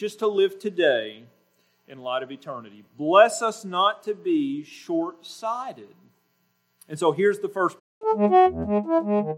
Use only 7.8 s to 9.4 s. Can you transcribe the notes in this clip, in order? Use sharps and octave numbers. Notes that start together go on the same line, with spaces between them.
A4
G#3
F#4
E2
G#3
E4
G#3
D#3